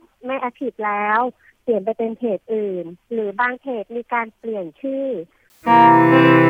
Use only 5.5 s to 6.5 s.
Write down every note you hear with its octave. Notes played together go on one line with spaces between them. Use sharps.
C3 E3 A#3
C4